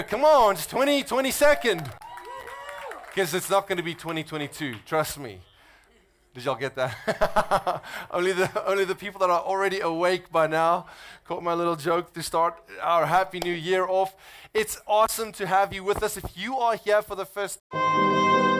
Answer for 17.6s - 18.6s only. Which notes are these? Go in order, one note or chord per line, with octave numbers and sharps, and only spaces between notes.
D#3 C5
G3 B3 D#4
D#3 C5
G3 B3 D#4